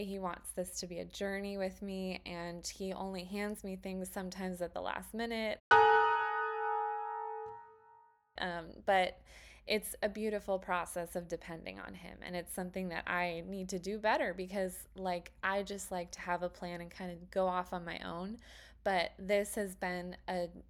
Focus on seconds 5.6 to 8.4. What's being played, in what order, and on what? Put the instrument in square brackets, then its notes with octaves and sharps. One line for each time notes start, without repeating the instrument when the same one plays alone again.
[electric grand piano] A4 G#5 A#5 D#6 F#6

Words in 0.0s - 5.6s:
He wants this to be a journey with me, and he only hands me things sometimes at the last minute.